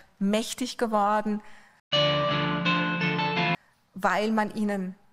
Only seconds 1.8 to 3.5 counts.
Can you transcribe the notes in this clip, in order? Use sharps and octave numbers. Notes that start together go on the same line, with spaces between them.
D2 D3 F3 D5
D2 D3 F3
D2 D3 F3 C5
D2 D3 F3 A4
A4
E3 A3 C4 E4 F4